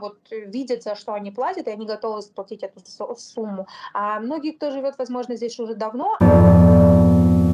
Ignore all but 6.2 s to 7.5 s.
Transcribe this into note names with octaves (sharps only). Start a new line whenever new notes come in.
F2 G#2 B3 D5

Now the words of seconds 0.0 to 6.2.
вот видят, за что они платят, и они готовы сплатить эту сумму. А многие, кто живет, возможно, здесь уже давно,